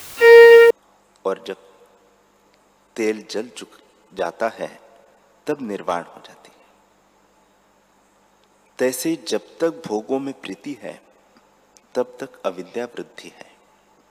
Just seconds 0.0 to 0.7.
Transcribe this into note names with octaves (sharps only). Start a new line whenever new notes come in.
A#4